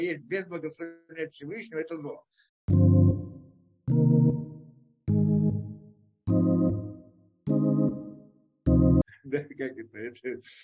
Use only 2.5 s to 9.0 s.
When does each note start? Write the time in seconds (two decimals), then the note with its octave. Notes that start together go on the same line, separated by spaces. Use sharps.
2.68 G2 D3 F3 C4
3.88 C3 D#3 A#3
5.08 G#2 D#3 G#3
6.27 G#2 F3 C4 D#4
7.47 D3 G#3 C4 D#4
8.66 D2 C3 F3 C4 D#4